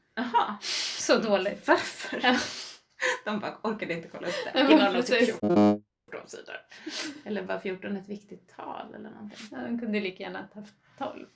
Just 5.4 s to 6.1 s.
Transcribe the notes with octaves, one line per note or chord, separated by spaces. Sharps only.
G#2
F3
G#2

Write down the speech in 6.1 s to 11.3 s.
14 sidor. Eller var 14 ett viktigt tal eller någonting? Ja, de kunde lika gärna ha haft 12.